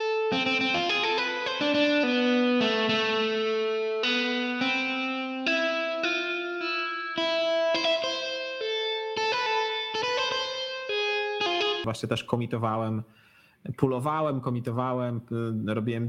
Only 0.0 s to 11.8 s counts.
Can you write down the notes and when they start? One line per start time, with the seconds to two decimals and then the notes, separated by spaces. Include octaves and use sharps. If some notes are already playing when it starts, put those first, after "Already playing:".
Already playing: A4
0.32 C4
0.46 C4
0.61 C4
0.74 F4
0.89 G#4
1.03 A4
1.18 B4
1.46 C5
1.61 D4
1.74 D4
2.03 B3
2.61 A3
2.89 A3
4.03 B3
4.61 C4
5.46 E4
6.03 F4
6.61 E4
7.18 E4
7.74 C5
7.84 E5
8.04 C5
8.61 A4
9.17 A4
9.32 B4
9.46 A4
9.95 A4
10.03 B4
10.17 C5
10.32 C5
10.89 G#4
11.41 G#4
11.46 F4
11.60 G#4